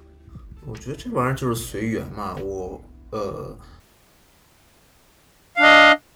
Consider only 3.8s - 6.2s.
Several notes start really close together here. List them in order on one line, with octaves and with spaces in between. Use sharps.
F5 D4 D#5